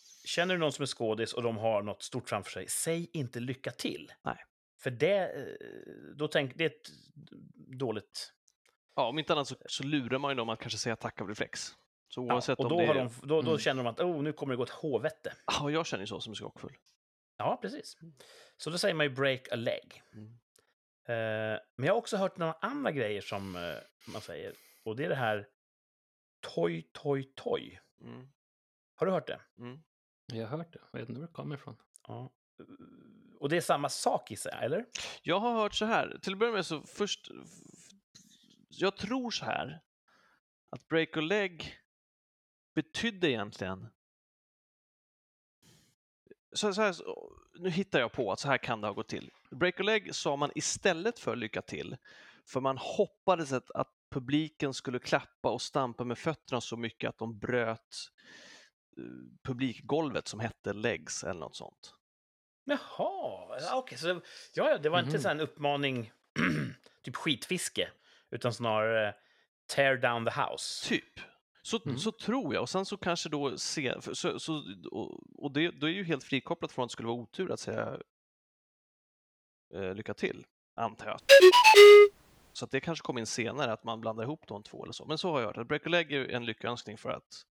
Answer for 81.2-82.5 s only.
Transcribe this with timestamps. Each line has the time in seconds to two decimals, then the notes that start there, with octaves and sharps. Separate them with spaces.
81.30 C#5
81.41 F#4
81.52 B5
81.64 A5
81.75 G#4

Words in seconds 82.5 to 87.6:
Så det kanske kommer in senare, att man blandar ihop de två eller så. Men så har jag hört att break a leg är en lyckönskning för att